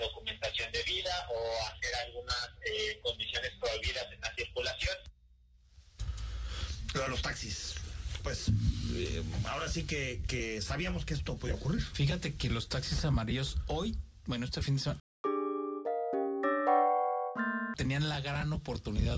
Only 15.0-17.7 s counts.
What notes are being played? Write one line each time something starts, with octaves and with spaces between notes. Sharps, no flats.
D4 G4 G#4 D6
A#4 D#5 F5
C#4 G4
D4 C#5 D6 E6 A6 A#6
B4 D5 F#5 G5 B5 C#6
A3 A#3 C6 F6 G6 A6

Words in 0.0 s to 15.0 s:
documentación debida o hacer algunas eh, condiciones prohibidas en la circulación. Lo de los taxis. Pues eh, ahora sí que, que sabíamos que esto podía ocurrir. Fíjate que los taxis amarillos hoy, bueno, este fin de semana,